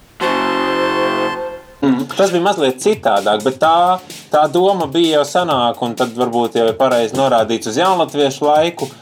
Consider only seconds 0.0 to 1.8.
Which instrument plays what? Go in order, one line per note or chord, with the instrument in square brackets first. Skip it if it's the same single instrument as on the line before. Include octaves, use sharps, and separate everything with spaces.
[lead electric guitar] C#3 F#3 [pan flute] C5 [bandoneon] A5 C6